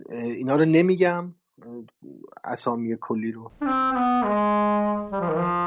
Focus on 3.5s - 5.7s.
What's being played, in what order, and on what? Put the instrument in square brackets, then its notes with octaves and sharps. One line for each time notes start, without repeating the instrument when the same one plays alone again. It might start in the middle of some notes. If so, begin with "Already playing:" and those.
[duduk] D4
C4
C4
B3
G#3
G3
F3
D#3
F3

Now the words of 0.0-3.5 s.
اینا رو نمیگم. اسامی کلی رو.